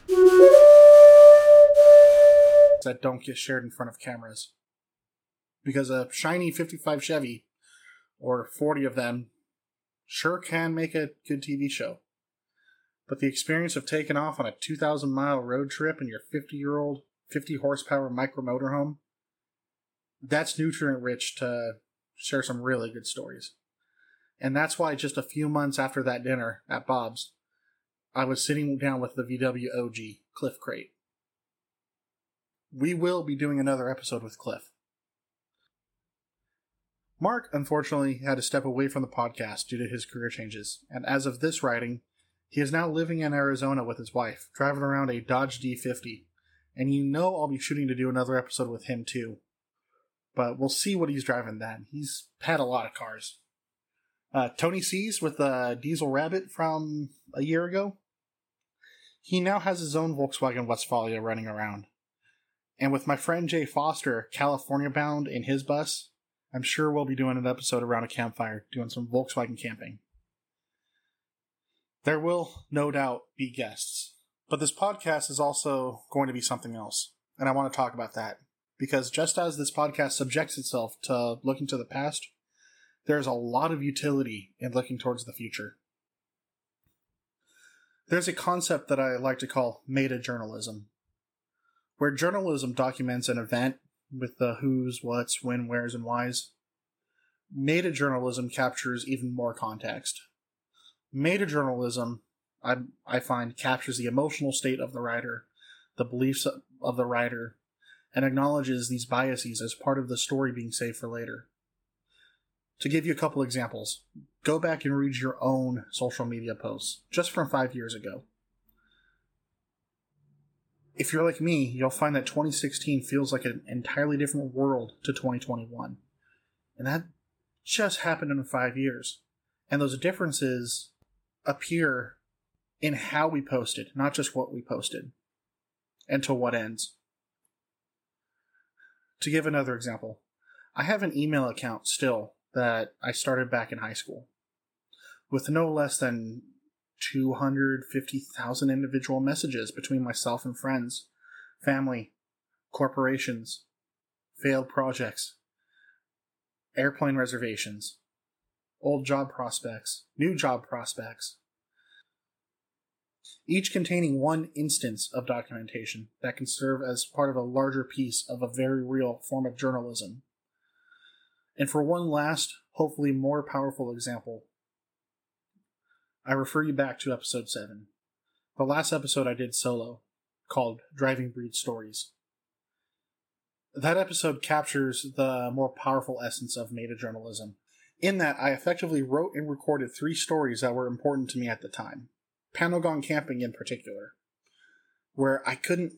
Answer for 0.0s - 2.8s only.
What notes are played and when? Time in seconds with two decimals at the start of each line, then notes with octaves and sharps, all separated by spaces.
0.10 F#4
0.26 F#4
0.41 C#5
0.51 D5
1.76 D5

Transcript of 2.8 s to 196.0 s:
that don't get shared in front of cameras because a shiny 55 Chevy, or 40 of them, sure can make a good TV show. But the experience of taking off on a 2,000 mile road trip in your 50 year old, 50 horsepower micro motorhome, that's nutrient rich to share some really good stories. And that's why just a few months after that dinner at Bob's, I was sitting down with the VW OG, Cliff Crate. We will be doing another episode with Cliff. Mark, unfortunately, had to step away from the podcast due to his career changes, and as of this writing, he is now living in Arizona with his wife, driving around a Dodge D50. And you know I'll be shooting to do another episode with him too. But we'll see what he's driving then. He's had a lot of cars. Uh, Tony C's with a Diesel Rabbit from a year ago. He now has his own Volkswagen Westfalia running around. And with my friend Jay Foster, California bound in his bus, I'm sure we'll be doing an episode around a campfire, doing some Volkswagen camping. There will, no doubt, be guests. But this podcast is also going to be something else. And I want to talk about that. Because just as this podcast subjects itself to looking to the past, there's a lot of utility in looking towards the future. There's a concept that I like to call meta journalism, where journalism documents an event with the who's, what's, when, where's, and why's. Meta journalism captures even more context. Meta journalism, I, I find, captures the emotional state of the writer, the beliefs of the writer, and acknowledges these biases as part of the story being saved for later. To give you a couple examples, go back and read your own social media posts, just from five years ago. If you're like me, you'll find that 2016 feels like an entirely different world to 2021. And that just happened in five years. And those differences appear in how we posted, not just what we posted, and to what ends. To give another example, I have an email account still that I started back in high school with no less than 250,000 individual messages between myself and friends, family, corporations, failed projects, airplane reservations, old job prospects, new job prospects, each containing one instance of documentation that can serve as part of a larger piece of a very real form of journalism. And for one last, hopefully more powerful example, I refer you back to episode 7. The last episode I did solo, called Driving Breed Stories. That episode captures the more powerful essence of meta journalism. In that, I effectively wrote and recorded three stories that were important to me at the time. Panagon camping in particular, where I couldn't